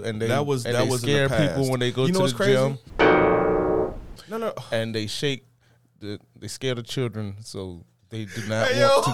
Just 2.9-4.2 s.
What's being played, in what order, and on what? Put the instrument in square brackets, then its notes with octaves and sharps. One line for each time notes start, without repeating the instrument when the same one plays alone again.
[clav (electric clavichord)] B1 F2 A#2 D#3 F#5 G5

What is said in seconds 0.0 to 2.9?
And they That was- and that they was in the scare past. people when they go You know to what's the crazy? gym.